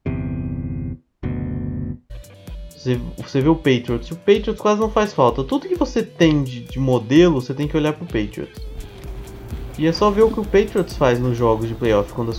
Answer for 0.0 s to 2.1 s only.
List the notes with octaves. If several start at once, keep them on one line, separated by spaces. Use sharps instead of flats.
G1 E2 C3
F#1 D2 B2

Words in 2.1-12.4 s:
Você, você vê o Patriots, o Patriots quase não faz falta. Tudo que você tem de, de modelo, você tem que olhar pro Patriots. E é só ver o que o Patriots faz nos jogos de playoff quando as